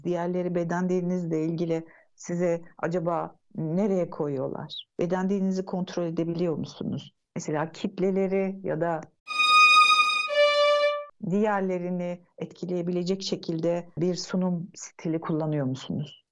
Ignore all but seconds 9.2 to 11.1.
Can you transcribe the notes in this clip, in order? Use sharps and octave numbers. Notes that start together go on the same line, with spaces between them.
D#6
D5